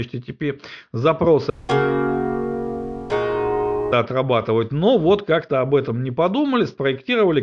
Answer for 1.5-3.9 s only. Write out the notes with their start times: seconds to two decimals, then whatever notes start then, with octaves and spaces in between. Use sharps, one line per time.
1.69 C#3 A#3 F#4
3.10 A#2 G#3 D#4 F#4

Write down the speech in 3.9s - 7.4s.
отрабатывать. Но вот как-то об этом не подумали спроектировали